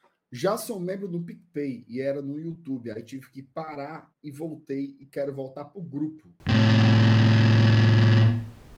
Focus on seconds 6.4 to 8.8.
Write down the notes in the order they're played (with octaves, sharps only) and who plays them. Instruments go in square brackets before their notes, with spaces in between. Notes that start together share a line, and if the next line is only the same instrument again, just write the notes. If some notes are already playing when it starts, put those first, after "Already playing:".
[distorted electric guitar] A2 C3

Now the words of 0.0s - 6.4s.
Já sou membro do PicPay e era no YouTube. Aí tive que parar e voltei e quero voltar pro grupo.